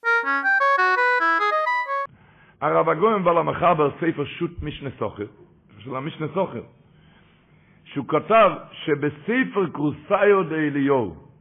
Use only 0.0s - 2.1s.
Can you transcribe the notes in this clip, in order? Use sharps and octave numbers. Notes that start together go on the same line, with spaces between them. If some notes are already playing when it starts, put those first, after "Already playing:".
A#4
C#4
G5
C#5
F#4
B4
E4
G#4
D#5
B5
C#5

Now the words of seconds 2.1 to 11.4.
הרב הגויים בעל המחבר ספר שו"ת משנה סוחר, של המשנה סוחר, שהוא כתב שבספר קורסאיו דאליהו,